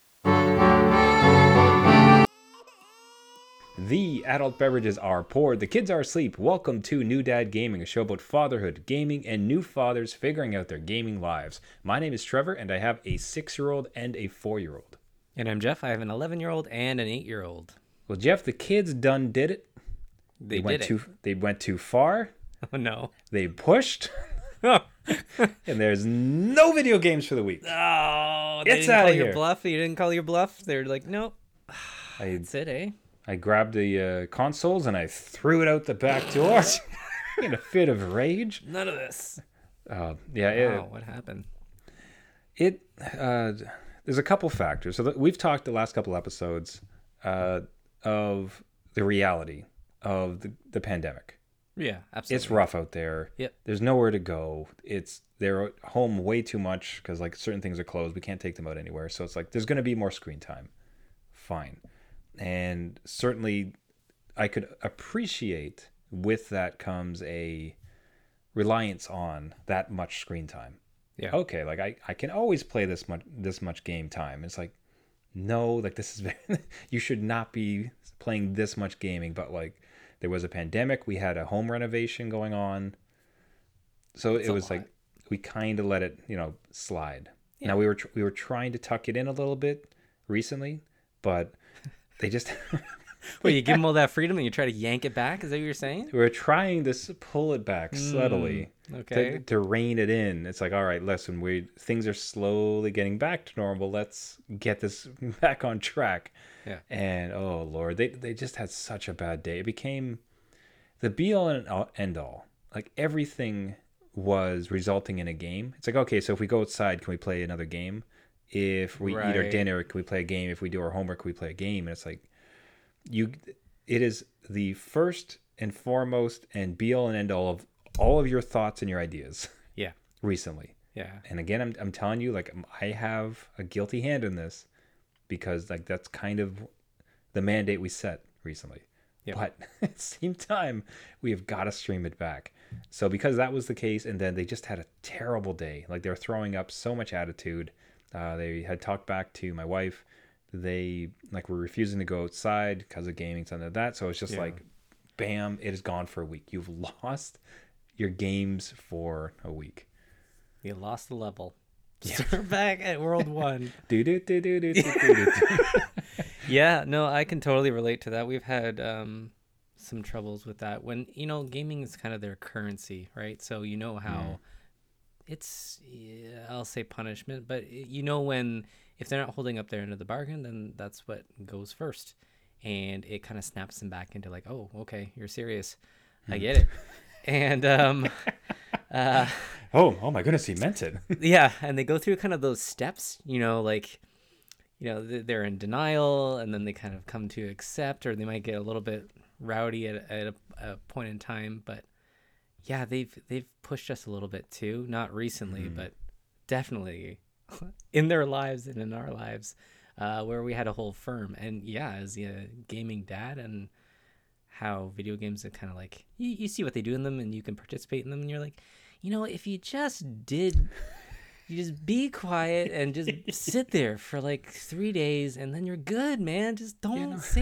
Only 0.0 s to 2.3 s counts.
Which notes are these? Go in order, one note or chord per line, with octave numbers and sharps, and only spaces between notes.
G2 D3 F#3 A4
D2 D3 F#3 G4
D2 D3 G3 A4
F#2 C#3 F#3 B3
G2 F#3 B3 D4
C#3 E3 A3 D4 G4